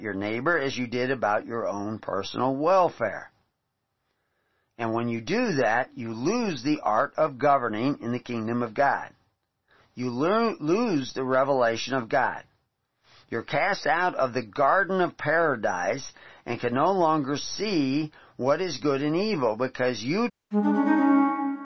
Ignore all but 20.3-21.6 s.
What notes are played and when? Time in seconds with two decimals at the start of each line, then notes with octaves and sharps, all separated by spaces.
20.52 G#3
20.63 D4
20.74 C#4
20.85 D#4
20.97 C#4